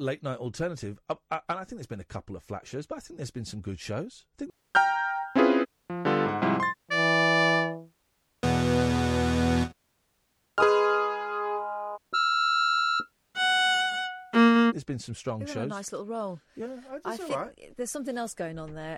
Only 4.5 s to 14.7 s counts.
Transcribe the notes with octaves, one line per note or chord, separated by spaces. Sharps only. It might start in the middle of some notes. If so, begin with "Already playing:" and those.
G5 A#5 F6 G6
C4 C#4 E4 F4 G#4 B4
F3
D3 G3 B3 F4 A4
G#2 F#5
G#2 C3 F3 G3 E4
C6 A6
E3 D5
E2 B2 B3
G#3 G#4 B4 D#6 F6
E6 F6
F#5
A#3